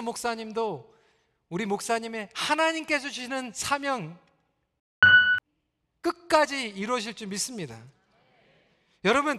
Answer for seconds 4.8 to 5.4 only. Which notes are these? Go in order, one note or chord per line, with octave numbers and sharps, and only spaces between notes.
F#6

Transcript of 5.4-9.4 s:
끝까지 이루어질 줄 믿습니다. 여러분